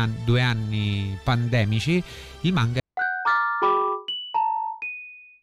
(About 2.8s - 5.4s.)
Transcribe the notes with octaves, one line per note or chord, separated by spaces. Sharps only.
F#5 F#6 G6
A#5 D6 F6 A6
F#4 G#4 G5 B5 D6
F#7
A5 A#5
D#7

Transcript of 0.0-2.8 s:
due anni pandemici, il manga